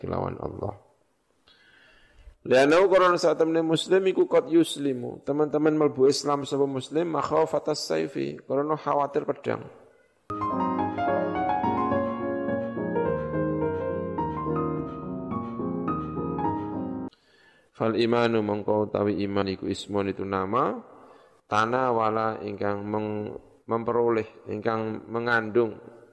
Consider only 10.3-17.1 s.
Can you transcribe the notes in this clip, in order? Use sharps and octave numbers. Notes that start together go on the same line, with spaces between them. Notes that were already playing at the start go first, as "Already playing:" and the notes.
Already playing: G#2 D#6
C6
F#3 C4 D#4
A#5
G#2 G#5
F5
F3 G#3 D#4 C#5
D#5
C2 F#5
G#5
A#2 G#3 C#4 F4 A#5
C6
A#2 C#5
G#3 C#4 F4
A#2 C#5
F3 G#3 D#4
A#4
D#2 C5
D#3 G#3 C5
F#2 A#4
C5
F3 G#3
D#2 A#5
C6
D#3 A#3 C#4 F4
D#6
C2
C3 F#3
A#2 C#6
F3 G#3 C4
D#2 D#6
C#3 F3 A#3
G#5
G#2 A#5
F#3 C4 D#4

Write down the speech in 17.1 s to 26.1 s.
Fal imanu mengkau tawi iman iku ismon itu nama. Tanah wala ingkang meng, memperoleh, ingkang mengandung,